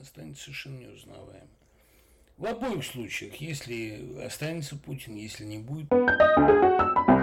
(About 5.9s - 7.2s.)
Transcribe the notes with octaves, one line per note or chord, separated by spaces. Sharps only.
B3
G6
D#5
D2
G#4
F#4
E6
B5
C2